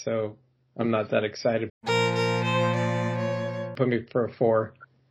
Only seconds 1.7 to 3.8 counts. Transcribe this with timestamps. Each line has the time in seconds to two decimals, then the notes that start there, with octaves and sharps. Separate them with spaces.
1.86 A#2 F3 A#4
2.15 A#4
2.44 C5
2.74 D5
3.17 C#5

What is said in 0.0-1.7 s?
So I'm not that excited.